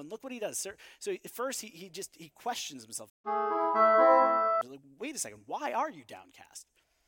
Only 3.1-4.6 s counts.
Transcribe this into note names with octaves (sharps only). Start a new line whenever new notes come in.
A3 G#4
E4
A3 E5
C4 E4
A3